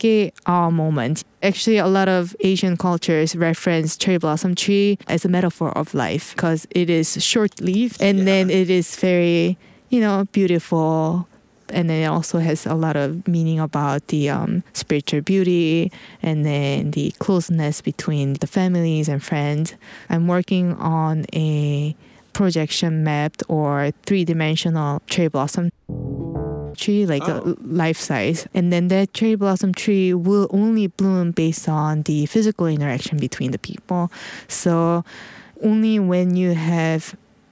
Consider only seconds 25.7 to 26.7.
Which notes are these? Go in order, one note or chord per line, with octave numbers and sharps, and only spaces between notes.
E1
C#3
E3
D2